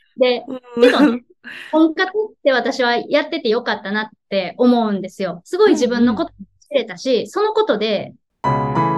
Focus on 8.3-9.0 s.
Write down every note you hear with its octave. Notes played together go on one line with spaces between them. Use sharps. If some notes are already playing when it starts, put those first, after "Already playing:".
C#2 B2 G#3 C#4 B5
C#3 E3 A3 B5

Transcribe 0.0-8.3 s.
で、けどね、婚活って私はやっててよかったなって思うんですよ。すごい自分のこと知れたし、そのことで、